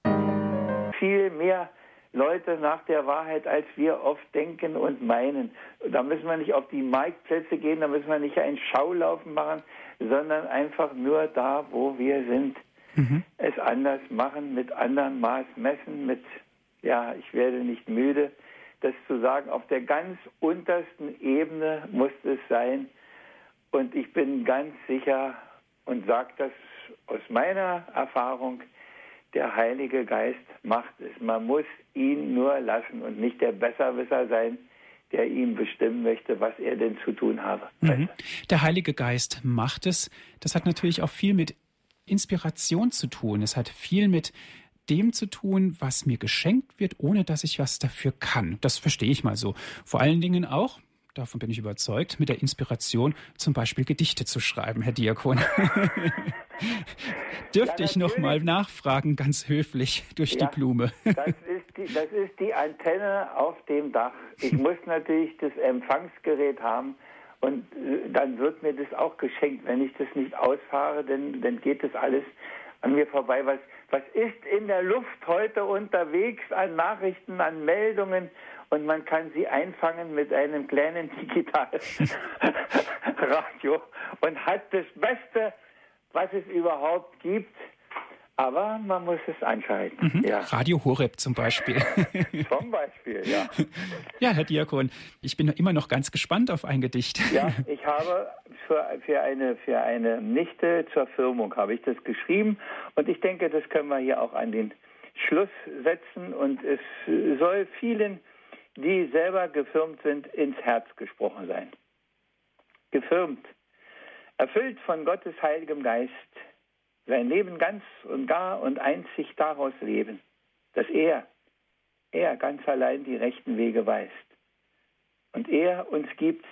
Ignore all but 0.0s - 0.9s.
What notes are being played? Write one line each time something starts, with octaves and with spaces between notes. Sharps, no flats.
G#2 D#3 G3 D#5
D5
C#5
C5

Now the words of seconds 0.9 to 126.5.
viel mehr Leute nach der Wahrheit, als wir oft denken und meinen. Da müssen wir nicht auf die Marktplätze gehen, da müssen wir nicht ein Schaulaufen machen, sondern einfach nur da, wo wir sind. Mhm. Es anders machen, mit anderen Maß messen, mit, ja, ich werde nicht müde, das zu sagen, auf der ganz untersten Ebene muss es sein. Und ich bin ganz sicher und sage das aus meiner Erfahrung, der Heilige Geist macht es. Man muss ihn nur lassen und nicht der Besserwisser sein, der ihm bestimmen möchte, was er denn zu tun habe. Mhm. Der Heilige Geist macht es. Das hat natürlich auch viel mit Inspiration zu tun. Es hat viel mit dem zu tun, was mir geschenkt wird, ohne dass ich was dafür kann. Das verstehe ich mal so. Vor allen Dingen auch, davon bin ich überzeugt, mit der Inspiration zum Beispiel Gedichte zu schreiben, Herr Diakon. Dürfte ja, ich noch mal nachfragen, ganz höflich durch ja, die Blume. das, ist die, das ist die Antenne auf dem Dach. Ich muss natürlich das Empfangsgerät haben und äh, dann wird mir das auch geschenkt. Wenn ich das nicht ausfahre, dann, dann geht das alles an mir vorbei. Was, was ist in der Luft heute unterwegs an Nachrichten, an Meldungen? Und man kann sie einfangen mit einem kleinen Digitalradio und hat das Beste, was es überhaupt gibt. Aber man muss es anschalten. Mhm. Ja. Radio Horeb zum Beispiel. zum Beispiel, ja. Ja, Herr Diakon, ich bin immer noch ganz gespannt auf ein Gedicht. Ja, ich habe für, für, eine, für eine Nichte zur Firmung habe ich das geschrieben und ich denke, das können wir hier auch an den Schluss setzen und es soll vielen die selber gefirmt sind, ins Herz gesprochen sein. Gefirmt, erfüllt von Gottes heiligem Geist, sein Leben ganz und gar und einzig daraus leben, dass er, er ganz allein die rechten Wege weist. Und er uns gibt